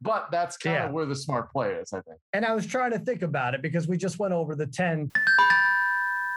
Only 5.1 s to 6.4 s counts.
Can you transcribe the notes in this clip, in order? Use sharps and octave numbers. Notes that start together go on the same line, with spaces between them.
A6
G6
B5
A6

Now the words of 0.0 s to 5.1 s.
But that's kind yeah. of where the smart play is, I think. And I was trying to think about it because we just went over the 10,